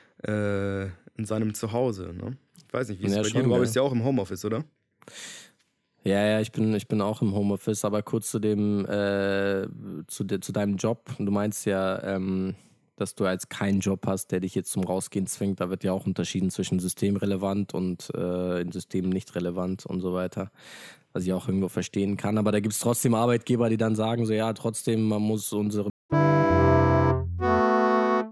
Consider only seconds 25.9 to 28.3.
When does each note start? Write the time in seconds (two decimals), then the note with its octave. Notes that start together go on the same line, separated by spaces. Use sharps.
26.12 G2 D3 E4
26.50 F2 C3
27.41 A3 B3 F#4